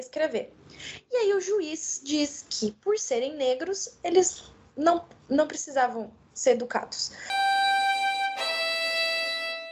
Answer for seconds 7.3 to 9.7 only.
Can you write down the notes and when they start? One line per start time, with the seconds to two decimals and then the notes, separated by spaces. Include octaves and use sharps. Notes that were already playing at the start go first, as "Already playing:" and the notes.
Already playing: G5
8.37 E5